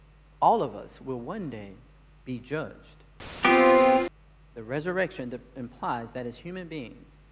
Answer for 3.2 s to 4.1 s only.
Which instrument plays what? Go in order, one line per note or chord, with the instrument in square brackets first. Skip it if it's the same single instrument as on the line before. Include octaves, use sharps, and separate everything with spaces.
[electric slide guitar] B3 G4 [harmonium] C4 [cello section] F4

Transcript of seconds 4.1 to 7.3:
The resurrection implies that as human beings,